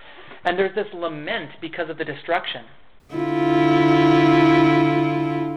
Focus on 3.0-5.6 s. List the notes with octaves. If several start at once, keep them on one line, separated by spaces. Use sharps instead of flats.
D3 E4 F4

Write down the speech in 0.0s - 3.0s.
And there's this lament because of the destruction.